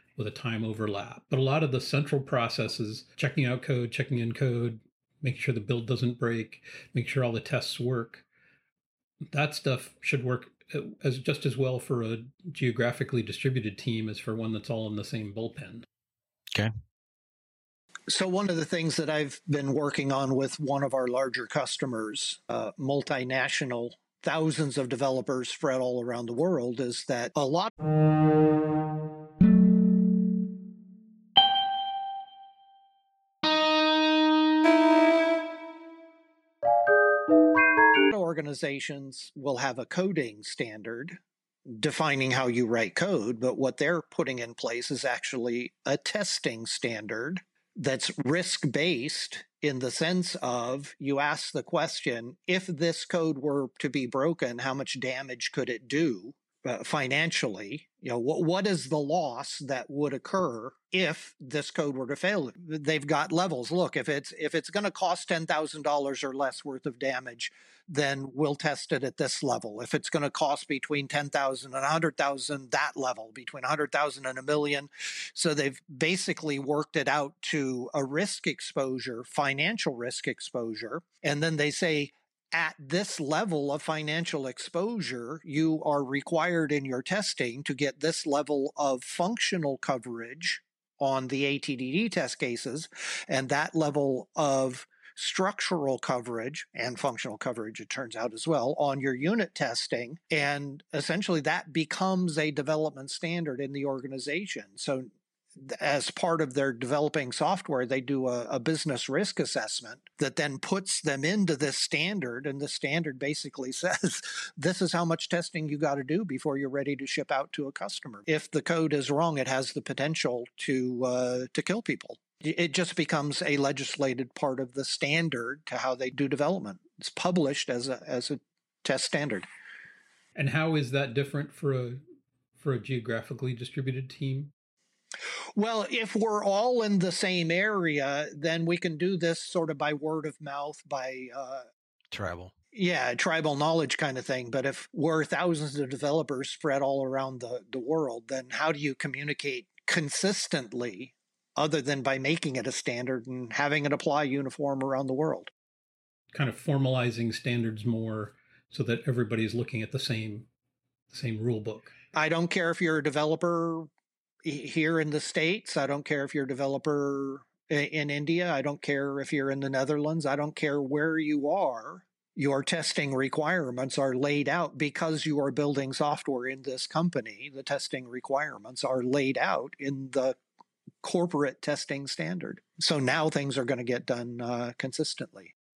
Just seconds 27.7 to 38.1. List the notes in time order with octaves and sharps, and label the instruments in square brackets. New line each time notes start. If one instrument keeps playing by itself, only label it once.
[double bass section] D#3
[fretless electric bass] F#3 A3
[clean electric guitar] G5
[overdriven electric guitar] D#4
[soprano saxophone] E4
[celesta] D5 F5 G#5
G#4 D5 D#6 G6
D#4 B4 E5
B5 C#6 G6 C7 D#7
A4 A#5 G#6
D4 G4 F#6 C#7 D7 F7